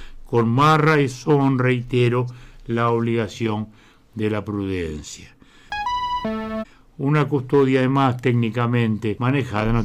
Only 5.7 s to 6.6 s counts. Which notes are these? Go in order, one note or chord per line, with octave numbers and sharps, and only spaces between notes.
G#5
B5
A3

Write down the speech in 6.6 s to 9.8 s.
Una custodia, además, técnicamente manejada, no